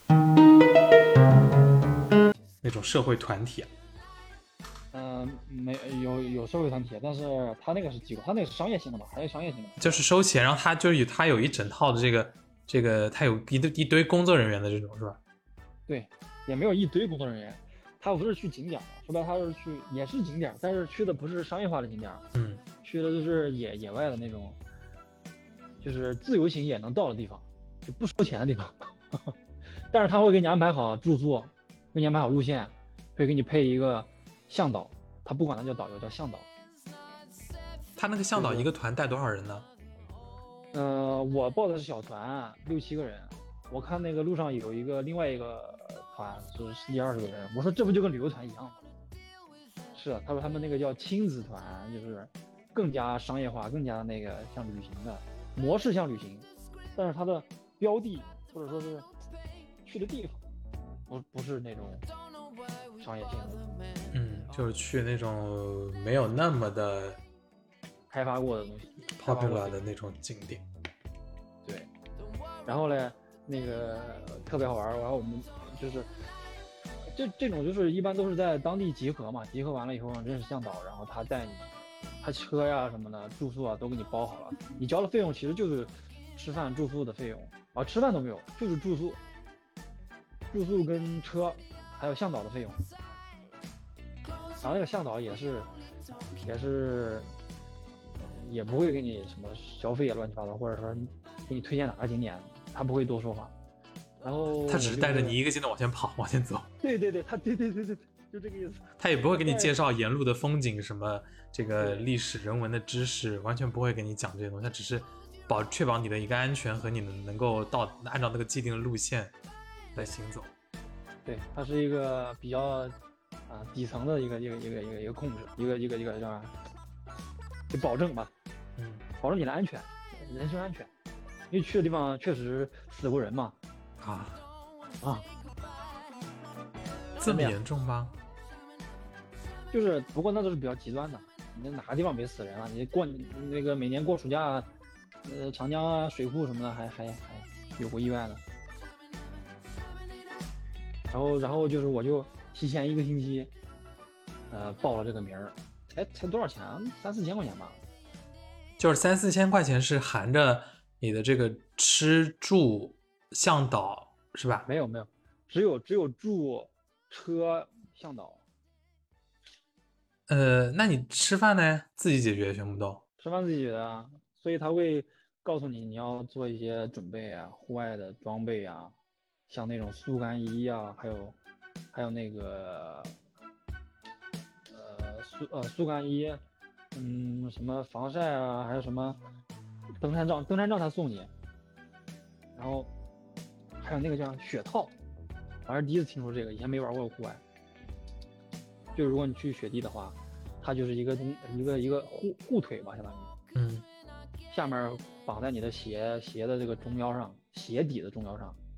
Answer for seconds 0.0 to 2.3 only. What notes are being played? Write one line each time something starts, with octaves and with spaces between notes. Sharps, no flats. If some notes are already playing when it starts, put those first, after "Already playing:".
D#3
D#4
B4
E5
A#4
C3
C#2
C#3
D2
G#3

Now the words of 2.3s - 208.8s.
那种社会团体啊？嗯、没有有社会团体，但是他那个是机构，他那个是商业性的嘛，还是商业性的。就是收钱，然后他就是有他有一整套的这个这个，他有一堆一堆工作人员的这种是吧？对，也没有一堆工作人员，他不是去景点的，说白了他是去也是景点，但是去的不是商业化的景点，嗯，去的就是野野外的那种，就是自由行也能到的地方，就不收钱的地方。但是他会给你安排好住宿，给你安排好路线，会给你配一个向导，他不管他叫导游，叫向导。他那个向导一个团带多少人呢？呃，我报的是小团，六七个人。我看那个路上有一个另外一个团就是十几二十个人，我说这不就跟旅游团一样吗？是啊，他说他们那个叫亲子团，就是更加商业化，更加那个像旅行的模式像旅行，但是它的标的或者说是去的地方，不不是那种商业性的。嗯，就是去那种没有那么的开发过的东西 popular 的那种景点。对，然后嘞，那个特别好玩儿，然后我们就是，这这种就是一般都是在当地集合嘛，集合完了以后认识向导，然后他带你，他车呀什么的，住宿啊都给你包好了，你交的费用其实就是吃饭住宿的费用啊，吃饭都没有，就是住宿，住宿跟车，还有向导的费用，然后那个向导也是也是。也不会给你什么消费啊乱七八糟，或者说给你推荐哪个景点，他不会多说话。然后 他只是带着你一个劲的往前跑，往前走，对对对，他对对对对对，就这个意思。他也不会给你介绍沿路的风景什么这个历史人文的知识，完全不会给你讲这些东西，他只是保确保你的一个安全和你能能够到按照那个既定的路线来行走。对，他是一个比较啊底层的一个一个一个一个一个控制，一个一个一个叫啥？就保证吧，嗯，保证你的安全，人身安全。因为去的地方确实死过人嘛，啊，啊，这么严重吗？就是不过那都是比较极端的。你那哪个地方没死人啊？你过那个每年过暑假，呃，长江啊、水库什么的还还还有过意外的。然后然后就是我就提前一个星期，呃，报了这个名儿，才才多少钱啊？三四千块钱吧。就是三四千块钱是含着你的这个吃住向导是吧？没有没有，只有只有住、车、向导，呃，那你吃饭呢？自己解决全部都。吃饭自己解决啊。所以他会告诉你你要做一些准备啊，户外的装备啊，像那种速干衣啊，还有还有那个呃速呃速干衣，嗯，什么防晒啊，还有什么登山杖，登山杖他送你，然后还有那个叫雪套，我还是第一次听说这个，以前没玩过户外。就是如果你去雪地的话，它就是一个东一个一个护护腿吧，相当于嗯，下面绑在你的鞋鞋的这个中腰上，鞋底的中腰上，